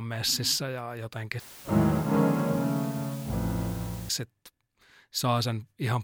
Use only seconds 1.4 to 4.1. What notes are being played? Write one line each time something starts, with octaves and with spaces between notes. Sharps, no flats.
E2 A2 D#3 E3 F#3 G#3
D3 D#3 F3 G#3 A#3 C#4
C#3 A3
A1 F2